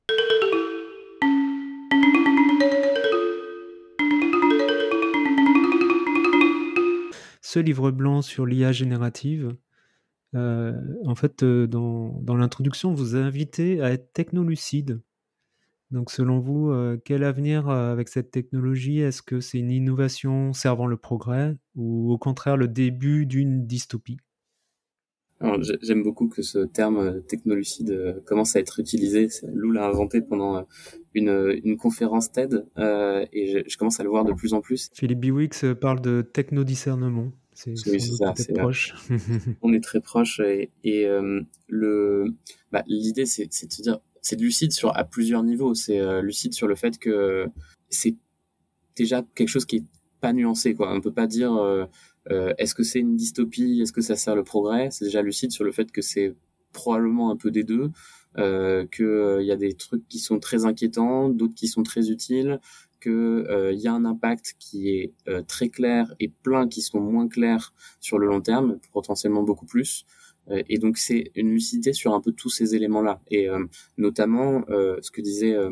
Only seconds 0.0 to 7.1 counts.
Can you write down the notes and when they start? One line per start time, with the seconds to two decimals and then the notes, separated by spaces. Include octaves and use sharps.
0.09 A4
0.18 A#4
0.30 A4
0.42 G4
0.53 E4
1.22 C#4
1.91 C#4
2.03 D4
2.15 E4
2.26 C#4
2.37 D4
2.49 D4
2.60 C#5
2.72 C#5
2.83 C#5
2.96 A#4
3.04 A4
3.12 F4
3.99 D4
4.11 D4
4.22 E4
4.33 F4
4.42 D4
4.50 A4
4.59 C#5
4.69 A#4
4.80 A4
4.91 E4
5.02 E4
5.14 D4
5.26 C#4
5.38 C#4
5.46 D4
5.55 E4
5.64 F4
5.72 E4
5.81 F4
5.90 E4
6.07 D4
6.15 E4
6.25 F4
6.33 D4
6.41 E4
6.76 F4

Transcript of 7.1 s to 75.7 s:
ce livre blanc sur l'IA générative. en fait, dans, dans l'introduction, vous invitez à être technolucide. Donc selon vous, euh, quel avenir euh, avec cette technologie? Est-ce que c'est une innovation servant le progrès ou au contraire le début d'une dystopie? J'aime beaucoup que ce terme euh, technolucide commence à être utilisé. Lou l'a inventé pendant une, une conférence TED et je, commence à le voir de plus en plus. Philippe Biwix parle de technodiscernement. C'est oui, ça, proche. on est très proche et, et le bah, l'idée c'est de se dire c'est lucide sur à plusieurs niveaux. C'est euh, lucide sur le fait que c'est déjà quelque chose qui est pas nuancé quoi. On peut pas dire euh, euh, est-ce que c'est une dystopie, est-ce que ça sert le progrès? C'est déjà lucide sur le fait que c'est probablement un peu des deux, euh, que il y a des trucs qui sont très inquiétants, d'autres qui sont très utiles, que il y a un impact qui est très clair et plein qui sont moins clairs sur le long terme, potentiellement beaucoup plus. Euh, et donc c'est une lucidité sur un peu tous ces éléments-là, et euh, notamment euh, ce que disait